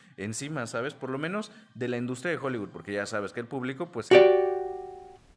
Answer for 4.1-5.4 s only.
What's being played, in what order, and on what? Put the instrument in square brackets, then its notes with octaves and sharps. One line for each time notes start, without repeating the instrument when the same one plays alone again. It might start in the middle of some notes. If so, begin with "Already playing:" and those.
[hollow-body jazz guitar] F#4 G4 D5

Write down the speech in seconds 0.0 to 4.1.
encima, ¿sabes? Por lo menos de la industria de Hollywood, porque ya sabes que el público pues